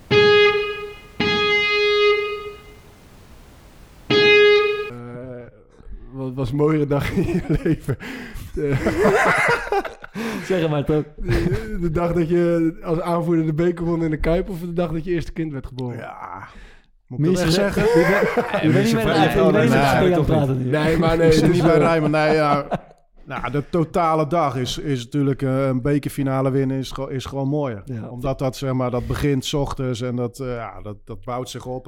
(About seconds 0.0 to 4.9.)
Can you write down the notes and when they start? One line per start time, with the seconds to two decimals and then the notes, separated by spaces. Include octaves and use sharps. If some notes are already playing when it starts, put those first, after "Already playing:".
0.12 G#4
1.21 G#4
4.11 G#4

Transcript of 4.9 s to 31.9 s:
Eh, wat was een mooiere dag in je leven? Zeg het maar toch. de, de dag dat je als aanvoerder de beker won in de Kuip of de dag dat je eerste kind werd geboren? Ja, moet ik echt zeggen? Je bent niet met Nee, aan het praten maar nee. ik zit niet bij eh, Rijmen. Nee, ja. Nou, de totale dag is, is natuurlijk eh, een bekerfinale winnen is, gewoon- is gewoon mooier. Ja. Omdat dat, zeg maar, dat begint 's ochtends en dat, eh, ja, dat, dat bouwt zich op.